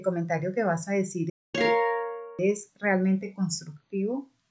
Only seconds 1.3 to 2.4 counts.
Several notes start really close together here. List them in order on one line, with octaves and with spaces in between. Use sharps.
C#5 F5 A#4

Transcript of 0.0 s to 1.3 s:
comentario que vas a decir